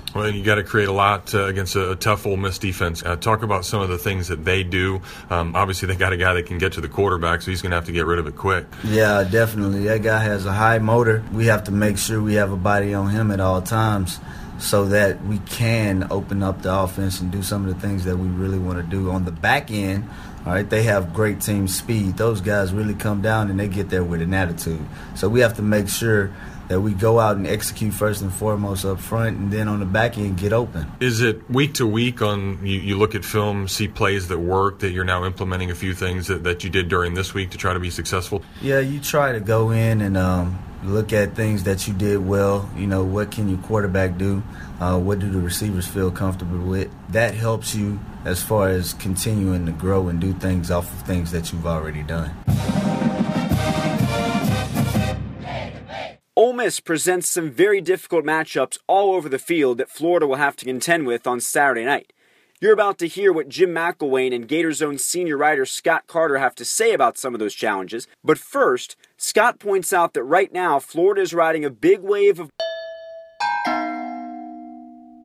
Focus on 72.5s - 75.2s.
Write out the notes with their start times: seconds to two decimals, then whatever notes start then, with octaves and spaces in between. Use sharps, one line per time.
72.60 E5
73.40 G#5 A#5 B5 G6
73.65 B3 D#4 F5 F#5 C7